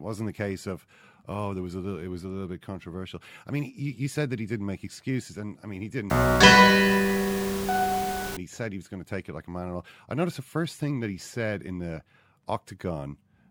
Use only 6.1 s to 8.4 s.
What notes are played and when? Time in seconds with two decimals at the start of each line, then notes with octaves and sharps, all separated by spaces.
6.11 B1
6.40 G3 F#4 B4 G#6 A6 E7 G7
7.69 F#5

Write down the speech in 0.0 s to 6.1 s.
It wasn't the case of, oh, there was a little. It was a little bit controversial. I mean, you, said that he didn't make excuses, and I mean, he didn't.